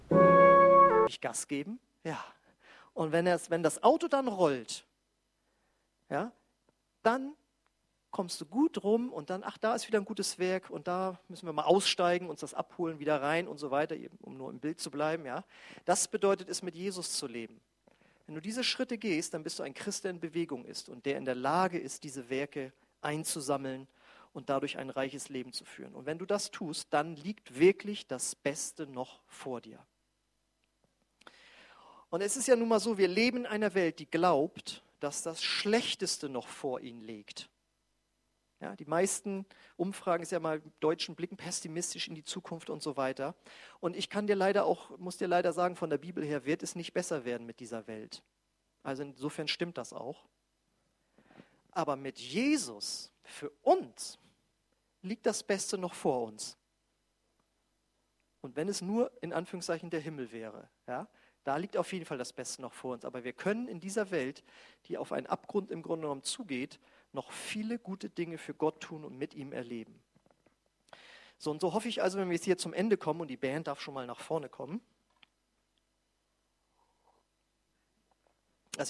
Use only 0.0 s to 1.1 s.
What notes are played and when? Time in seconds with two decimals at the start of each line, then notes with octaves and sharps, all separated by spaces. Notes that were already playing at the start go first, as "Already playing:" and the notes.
0.11 F3 G#3 C#4 F#4 B4 C#5
0.90 A4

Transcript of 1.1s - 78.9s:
ich Gas geben? Ja. Und wenn, wenn das Auto dann rollt, ja, dann kommst du gut rum und dann, ach, da ist wieder ein gutes Werk und da müssen wir mal aussteigen, uns das abholen, wieder rein und so weiter, um nur im Bild zu bleiben, ja. Das bedeutet es, mit Jesus zu leben. Wenn du diese Schritte gehst, dann bist du ein Christ, der in Bewegung ist und der in der Lage ist, diese Werke einzusammeln und dadurch ein reiches Leben zu führen. Und wenn du das tust, dann liegt wirklich das Beste noch vor dir. Und es ist ja nun mal so, wir leben in einer Welt, die glaubt, dass das Schlechteste noch vor ihnen liegt. Ja, die meisten Umfragen ist ja mal Deutschen blicken pessimistisch in die Zukunft und so weiter. Und ich kann dir leider auch, muss dir leider sagen, von der Bibel her wird es nicht besser werden mit dieser Welt. Also insofern stimmt das auch. Aber mit Jesus, für uns, liegt das Beste noch vor uns. Und wenn es nur in Anführungszeichen der Himmel wäre, ja, da liegt auf jeden Fall das Beste noch vor uns. Aber wir können in dieser Welt, die auf einen Abgrund im Grunde genommen zugeht, noch viele gute Dinge für Gott tun und mit ihm erleben. So, und so hoffe ich also, wenn wir jetzt hier zum Ende kommen, und die Band darf schon mal nach vorne kommen, dass